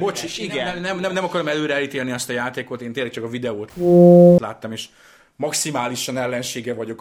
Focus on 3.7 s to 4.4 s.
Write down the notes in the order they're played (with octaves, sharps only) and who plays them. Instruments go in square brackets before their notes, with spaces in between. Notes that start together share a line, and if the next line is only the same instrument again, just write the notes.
[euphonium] F3